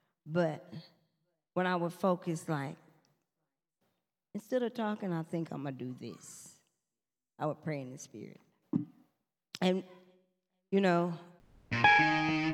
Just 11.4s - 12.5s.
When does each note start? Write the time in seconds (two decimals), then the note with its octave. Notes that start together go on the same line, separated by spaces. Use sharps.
11.72 A#2
11.84 A4 A#4 G#5
11.99 D#3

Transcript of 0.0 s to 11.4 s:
but when I would focus, like, instead of talking, I think I'm gonna do this. I would pray in the spirit. And, you know,